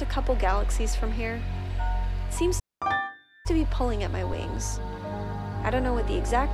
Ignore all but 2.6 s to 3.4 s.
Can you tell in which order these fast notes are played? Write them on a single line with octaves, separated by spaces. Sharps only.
D6 G5 A6